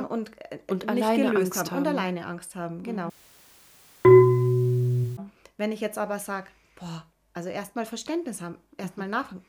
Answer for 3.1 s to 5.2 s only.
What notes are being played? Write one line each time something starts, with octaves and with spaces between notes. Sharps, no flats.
B2 F#4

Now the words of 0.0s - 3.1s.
und, äh, und nicht gelöst haben. haben. Und alleine Angst haben, genau.